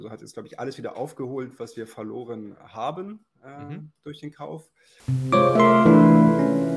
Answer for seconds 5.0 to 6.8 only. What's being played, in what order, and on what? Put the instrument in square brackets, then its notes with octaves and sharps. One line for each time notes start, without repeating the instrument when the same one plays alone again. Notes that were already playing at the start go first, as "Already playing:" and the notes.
[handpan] C3
[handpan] G#3 F4 [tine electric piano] C5 C#5 D6
[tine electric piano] A3 C6 [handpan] A#4 E5
[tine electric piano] E3 A3 D4 [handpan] E4 B4
[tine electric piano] C#4